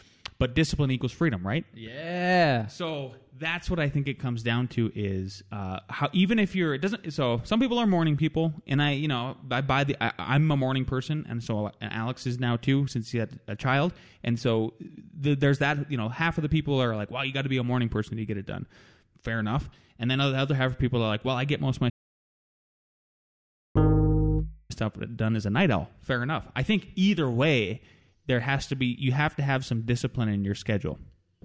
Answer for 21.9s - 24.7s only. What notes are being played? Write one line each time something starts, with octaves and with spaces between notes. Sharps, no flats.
G#1 D#3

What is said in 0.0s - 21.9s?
but discipline equals freedom, right? Yeah. So that's what I think it comes down to is uh, how even if you're it doesn't so some people are morning people and I you know I buy the I, am a morning person and so Alex is now too since he had a child. And so the, there's that you know half of the people are like well you got to be a morning person to get it done. Fair enough. And then the other half of people are like well I get most of my